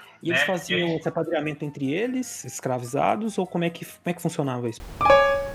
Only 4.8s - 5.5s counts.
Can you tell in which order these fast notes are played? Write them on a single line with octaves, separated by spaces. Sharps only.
D6 G#5 C#5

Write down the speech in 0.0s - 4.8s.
E eles né? faziam esse apadrinhamento entre eles, escravizados, ou como é que, como é que funcionava isso